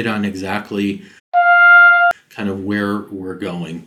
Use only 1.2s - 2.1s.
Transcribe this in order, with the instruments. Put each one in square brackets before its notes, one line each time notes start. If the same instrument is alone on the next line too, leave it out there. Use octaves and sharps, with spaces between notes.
[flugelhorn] F5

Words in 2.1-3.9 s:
kind of where we're going